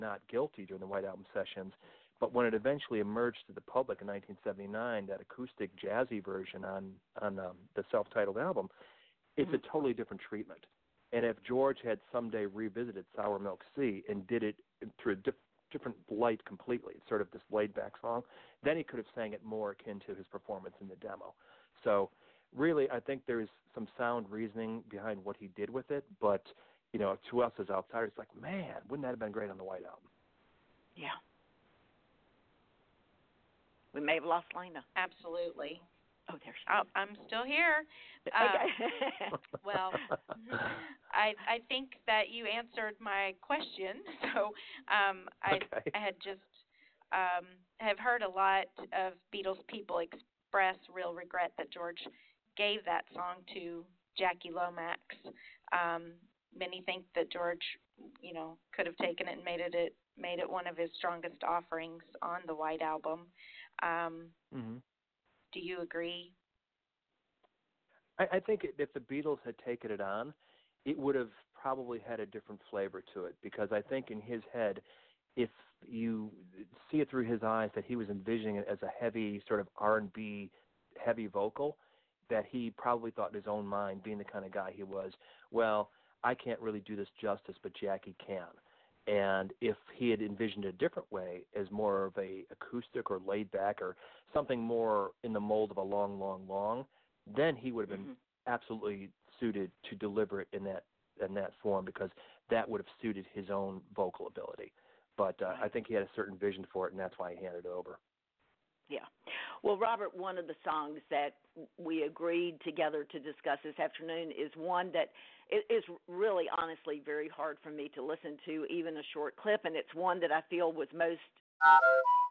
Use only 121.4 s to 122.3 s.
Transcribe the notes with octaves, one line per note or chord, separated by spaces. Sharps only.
G5 A#5 E6 F#6
C5 E5 F6
B5